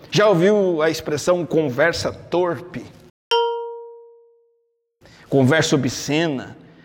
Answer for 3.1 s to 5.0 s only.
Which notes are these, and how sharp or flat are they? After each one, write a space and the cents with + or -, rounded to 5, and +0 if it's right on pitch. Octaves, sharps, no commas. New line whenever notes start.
A#4 +0 A#5 +20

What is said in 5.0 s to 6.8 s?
conversa obscena?